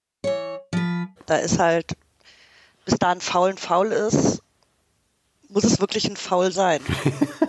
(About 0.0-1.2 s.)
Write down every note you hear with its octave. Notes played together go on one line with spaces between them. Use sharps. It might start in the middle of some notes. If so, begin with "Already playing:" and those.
E3 C#5
F3 B4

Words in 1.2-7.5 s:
da ist halt, bis da ein Foul ein Foul ist, muss es wirklich ein Foul sein.